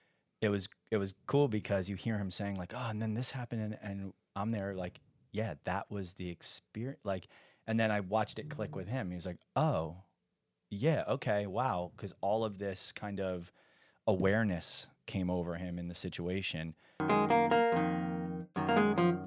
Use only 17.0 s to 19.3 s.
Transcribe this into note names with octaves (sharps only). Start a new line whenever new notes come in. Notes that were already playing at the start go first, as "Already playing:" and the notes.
Already playing: F#2 D#3
G#3
A#3
A#3
F2 D#3
F#2 D#3
A#3
G#3
F3